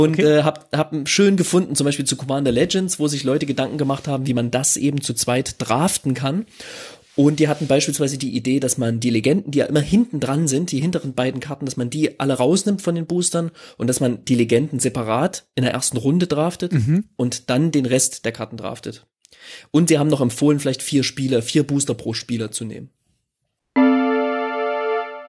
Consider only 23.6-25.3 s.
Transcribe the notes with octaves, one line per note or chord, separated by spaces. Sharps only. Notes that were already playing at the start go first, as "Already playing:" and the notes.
C4 A4 D5 F5